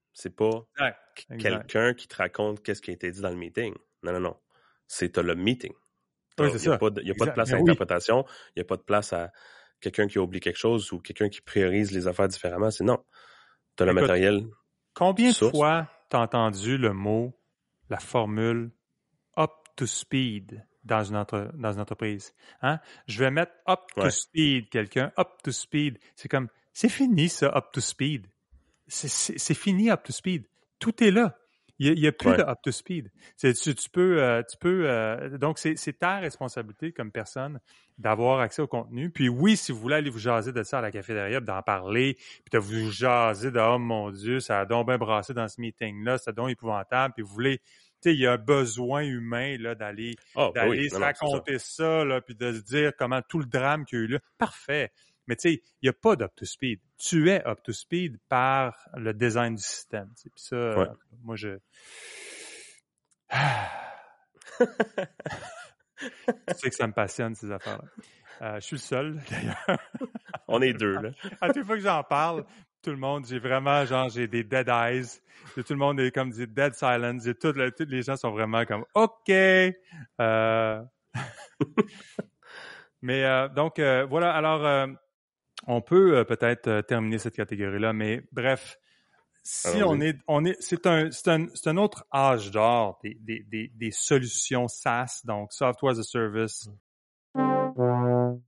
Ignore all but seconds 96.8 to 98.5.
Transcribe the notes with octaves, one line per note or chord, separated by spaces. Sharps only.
D3 G3 C4
B2